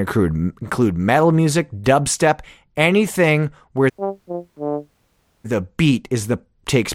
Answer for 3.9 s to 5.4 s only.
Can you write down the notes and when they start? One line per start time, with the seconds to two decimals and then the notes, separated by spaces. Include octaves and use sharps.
4.00 G3
4.29 F3
4.59 D3